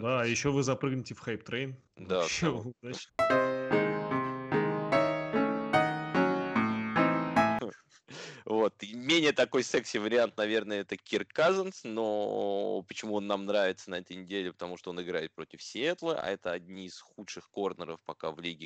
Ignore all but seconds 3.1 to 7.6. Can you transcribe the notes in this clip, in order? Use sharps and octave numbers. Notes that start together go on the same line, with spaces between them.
E5
C3 C5 D#5
D#3 G#3 D#4
C3
D#3 G#3
D#3 C#5 E5
A3 C#4
D#3 D#5 F#5
F#3 C#4
A2
E3 C4 D#4
A2 E5 G#5